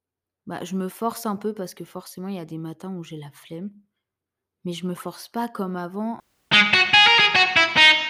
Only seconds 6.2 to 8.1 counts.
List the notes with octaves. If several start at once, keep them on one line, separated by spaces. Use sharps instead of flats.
G#3
F#4
G#4
A#4
G#4
F#4
E4
D#4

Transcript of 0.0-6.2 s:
bah, je me force un peu parce que forcément, il y a des matins où j'ai la flemme. Mais je me force pas comme avant.